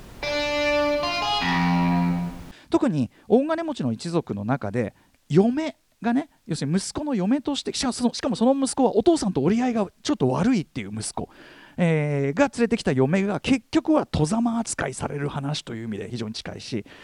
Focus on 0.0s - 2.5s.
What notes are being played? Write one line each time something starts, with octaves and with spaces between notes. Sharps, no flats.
D4
F4
G#4
F2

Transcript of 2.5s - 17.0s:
特に大金持ちの一族の中で嫁がね要するに息子の嫁としてしかもそのしかもその息子はお父さんと折り合いがちょっと悪いっていう息子、えーが連れてきた嫁が結局は戸ざま扱いされる話という意味で非常に近いし